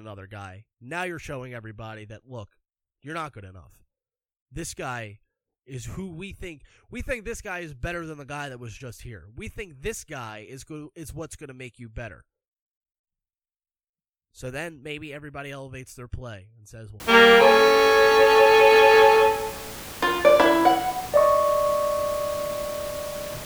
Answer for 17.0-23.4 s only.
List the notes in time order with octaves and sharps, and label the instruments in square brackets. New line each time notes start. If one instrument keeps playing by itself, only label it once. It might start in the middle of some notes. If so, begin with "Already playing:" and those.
[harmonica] G3 A#3
A4 C#5 G#5
[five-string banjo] F4
D5
E4
F#5
[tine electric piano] D5 D#5 C#6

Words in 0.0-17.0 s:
another guy. Now you're showing everybody that look, you're not good enough. This guy is who we think we think this guy is better than the guy that was just here. We think this guy is go, is what's going to make you better. So then maybe everybody elevates their play and says, "Well,